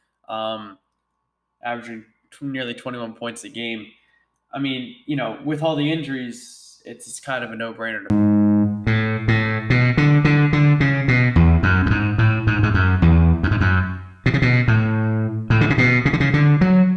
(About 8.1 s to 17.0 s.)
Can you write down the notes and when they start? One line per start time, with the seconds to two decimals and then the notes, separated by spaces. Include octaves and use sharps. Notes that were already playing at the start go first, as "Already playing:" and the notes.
Already playing: G#2
8.87 A2
9.28 A2
9.70 B2
9.97 D3
10.25 D3
10.53 D3
10.80 C#3
11.08 B2
11.36 E2
11.63 F#2
11.86 F#2
11.90 G#2
12.18 A2
12.47 G#2
12.63 G#2
12.74 F#2
13.02 E2
13.43 F#2
13.51 G#2
13.61 F#2
14.26 B2
14.34 C#3
14.42 B2
14.68 A2
15.50 A2
15.61 D3
15.70 C#3
15.78 B2
16.05 C#3
16.13 D3
16.20 C#3
16.34 D3
16.61 F#3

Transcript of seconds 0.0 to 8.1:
um, averaging tw- nearly 21 points a game. I mean, you know, with all the injuries, it's, it's kind of a no-brainer to